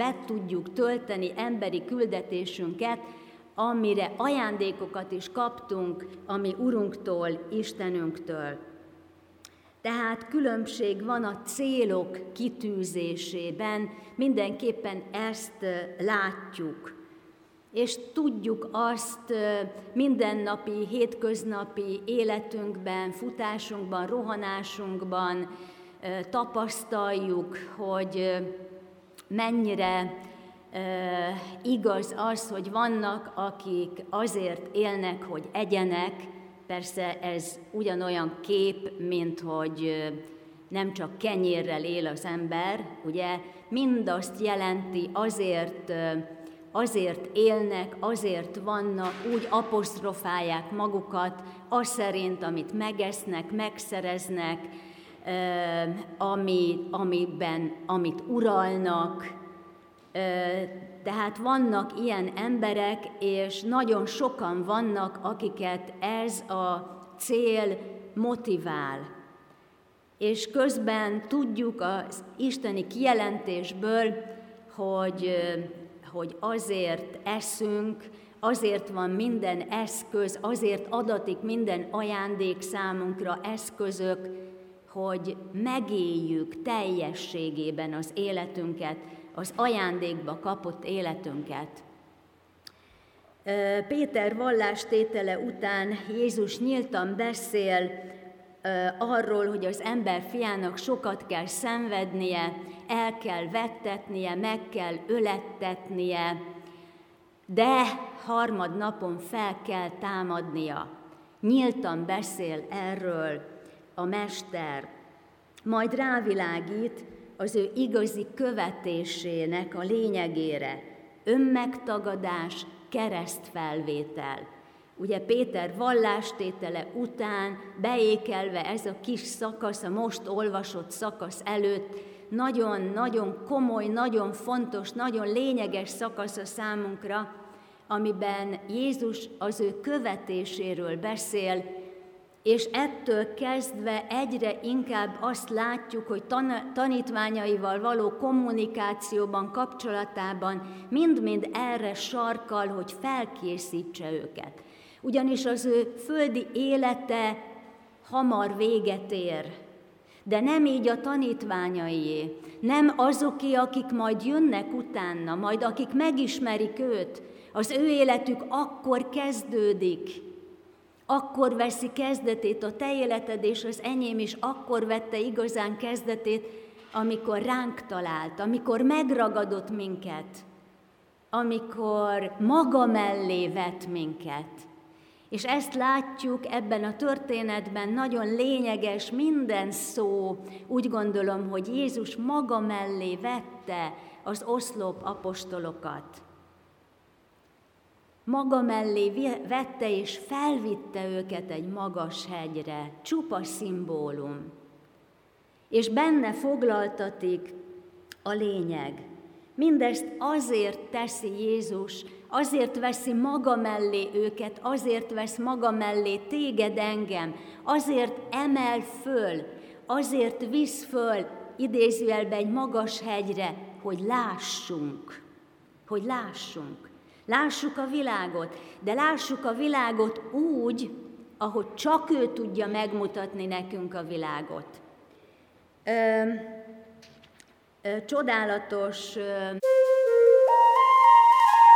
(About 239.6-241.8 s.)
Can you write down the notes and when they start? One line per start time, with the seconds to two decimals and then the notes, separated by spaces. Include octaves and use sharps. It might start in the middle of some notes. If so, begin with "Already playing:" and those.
239.63 C5
239.84 C5
240.06 A#4
240.27 C5
240.48 A#5
240.76 C6
241.04 A#5
241.33 C6
241.40 A#5
241.47 G#5
241.53 A#5